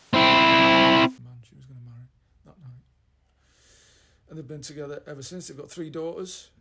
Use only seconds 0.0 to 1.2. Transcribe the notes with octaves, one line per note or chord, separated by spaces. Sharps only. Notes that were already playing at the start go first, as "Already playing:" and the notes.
C4 E4